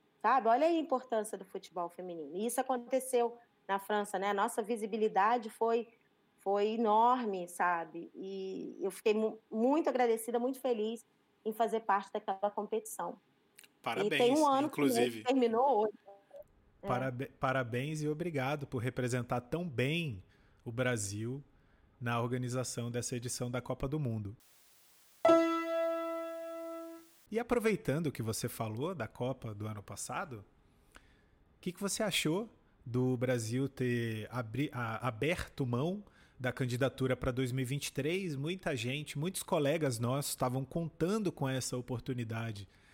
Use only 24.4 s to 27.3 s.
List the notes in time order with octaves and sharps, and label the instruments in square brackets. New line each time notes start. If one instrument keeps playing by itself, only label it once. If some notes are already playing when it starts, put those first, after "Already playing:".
[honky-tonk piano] E4 E5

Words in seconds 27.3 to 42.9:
E aproveitando o que você falou da Copa do ano passado, o que, que você achou do Brasil ter abri, a, aberto mão da candidatura para 2023, muita gente, muitos colegas nossos estavam contando com essa oportunidade